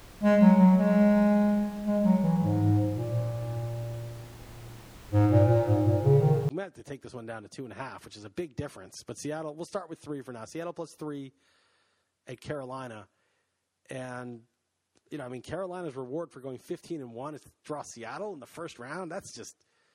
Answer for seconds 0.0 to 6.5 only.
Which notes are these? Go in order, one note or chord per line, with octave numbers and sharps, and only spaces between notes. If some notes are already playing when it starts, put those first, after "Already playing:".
G#3
F#3
F#3
G#3
G#3
F#3
E3
G#2
A#2
G#2
A#2
A#2
G#2
A#2
C#3
D#3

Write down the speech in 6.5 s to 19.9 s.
We might have to take this one down to two and a half, which is a big difference. But Seattle, we'll start with three for now. Seattle plus three at Carolina, and you know, I mean, Carolina's reward for going fifteen and one is to draw Seattle in the first round. That's just